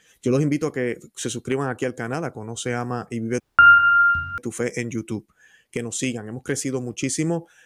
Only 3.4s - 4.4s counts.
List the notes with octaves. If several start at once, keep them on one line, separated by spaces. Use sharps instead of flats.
F6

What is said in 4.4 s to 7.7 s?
tu Fe en YouTube. Que nos sigan. Hemos crecido muchísimo,